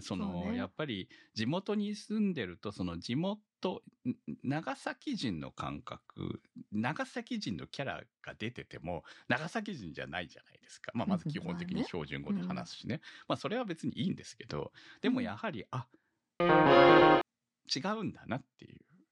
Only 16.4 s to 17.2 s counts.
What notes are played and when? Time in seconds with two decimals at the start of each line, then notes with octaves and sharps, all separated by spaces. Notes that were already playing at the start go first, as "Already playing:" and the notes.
Already playing: F3
16.49 D#3
16.65 C#3 C4 F4 G#4 C#5
16.77 C#3
16.89 D#3
17.02 D#3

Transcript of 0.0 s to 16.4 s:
そのね。やっぱり地元に住んでるとその地元ん長崎人の感覚長崎人のキャラが出てても長崎人じゃないじゃないですか。まあまず基本的に標準語で話すしね。まあそれは別にいいんですけどでもやはり、あ